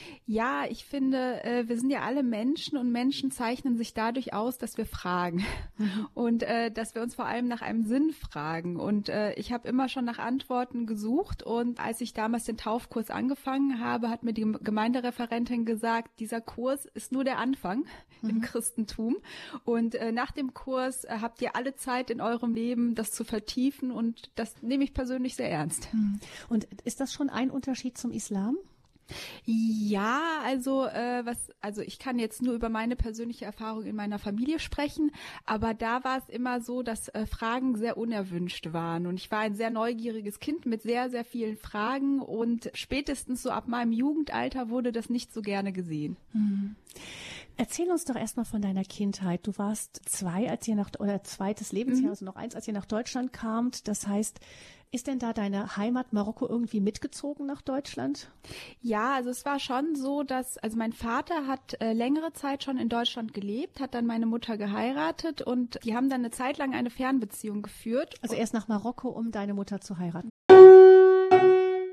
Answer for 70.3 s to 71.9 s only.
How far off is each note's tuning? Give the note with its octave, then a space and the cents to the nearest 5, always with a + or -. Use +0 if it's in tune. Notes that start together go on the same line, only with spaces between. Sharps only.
F#4 +30
F#4 +15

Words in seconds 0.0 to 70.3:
Ja, ich finde, äh, wir sind ja alle Menschen und Menschen zeichnen sich dadurch aus, dass wir fragen mhm. und äh, dass wir uns vor allem nach einem Sinn fragen. Und äh, ich habe immer schon nach Antworten gesucht und als ich damals den Taufkurs angefangen habe, hat mir die Gemeindereferentin gesagt, dieser Kurs ist nur der Anfang mhm. im Christentum und nach dem Kurs habt ihr alle Zeit in eurem Leben, das zu vertiefen und das nehme ich persönlich sehr ernst. Hm. Und ist das schon ein Unterschied zum Islam? Ja, also äh, was, also ich kann jetzt nur über meine persönliche Erfahrung in meiner Familie sprechen, aber da war es immer so, dass äh, Fragen sehr unerwünscht waren und ich war ein sehr neugieriges Kind mit sehr sehr vielen Fragen und spätestens so ab meinem Jugendalter wurde das nicht so gerne gesehen. Mhm. Erzähl uns doch erstmal von deiner Kindheit. Du warst zwei, als ihr nach, oder zweites Lebensjahr, mhm. also noch eins, als ihr nach Deutschland kamt. Das heißt, ist denn da deine Heimat Marokko irgendwie mitgezogen nach Deutschland? Ja, also es war schon so, dass, also mein Vater hat äh, längere Zeit schon in Deutschland gelebt, hat dann meine Mutter geheiratet und die haben dann eine Zeit lang eine Fernbeziehung geführt. Also erst nach Marokko, um deine Mutter zu heiraten.